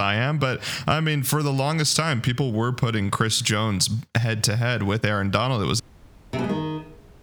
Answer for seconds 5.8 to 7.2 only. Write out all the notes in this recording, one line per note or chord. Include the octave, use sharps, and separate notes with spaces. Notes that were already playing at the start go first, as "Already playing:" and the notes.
C3
B2
G#3
D#3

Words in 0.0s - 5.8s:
I am, but I mean, for the longest time, people were putting Chris Jones head to head with Aaron Donald. It was